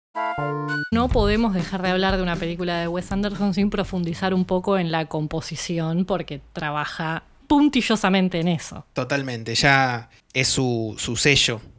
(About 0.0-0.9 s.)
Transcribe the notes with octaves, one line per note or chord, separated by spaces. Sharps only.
A3 E4 F5 B5
D3 F4 A#4
F#6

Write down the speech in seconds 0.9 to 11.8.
no podemos dejar de hablar de una película de Wes Anderson sin profundizar un poco en la composición, porque trabaja puntillosamente en eso. Totalmente, ya es su, su sello.